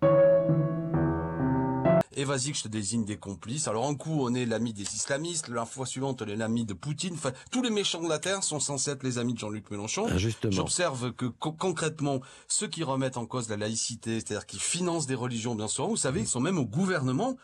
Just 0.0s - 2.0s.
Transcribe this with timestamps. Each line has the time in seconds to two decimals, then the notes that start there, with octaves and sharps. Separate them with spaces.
0.02 E3 C#5
0.49 E3
0.94 E2
1.39 C3
1.85 F3 E5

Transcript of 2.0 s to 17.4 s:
Et vas-y que je te désigne des complices. Alors un coup, on est l'ami des islamistes, la fois suivante, on est l'ami de Poutine. Enfin, tous les méchants de la terre sont censés être les amis de Jean-Luc Mélenchon. Ah, J'observe que concrètement, ceux qui remettent en cause la laïcité, c'est-à-dire qui financent des religions, bien sûr, vous savez, ils sont même au gouvernement.